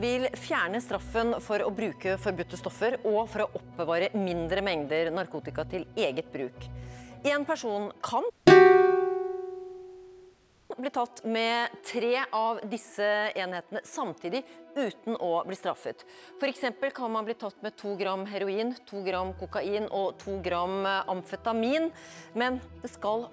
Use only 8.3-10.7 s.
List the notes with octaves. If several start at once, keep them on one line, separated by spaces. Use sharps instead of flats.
F#4 G4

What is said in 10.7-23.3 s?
bli tatt med tre av disse enhetene samtidig uten å bli straffet. F.eks. kan man bli tatt med to gram heroin, to gram kokain og to gram amfetamin. Men det skal